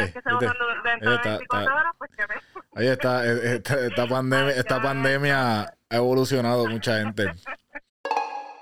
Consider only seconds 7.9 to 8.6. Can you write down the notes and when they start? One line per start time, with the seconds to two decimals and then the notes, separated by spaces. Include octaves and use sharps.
8.05 C#5
8.11 A5
8.17 G#5